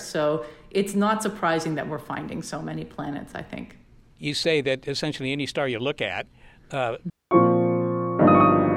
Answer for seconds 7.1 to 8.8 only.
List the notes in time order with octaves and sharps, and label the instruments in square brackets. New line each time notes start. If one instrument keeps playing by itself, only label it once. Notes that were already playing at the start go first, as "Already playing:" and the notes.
[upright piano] A#2 F3 C4 F4 C#6
G1 G2 F3 A#3 D#4
D#6
C#6
D#6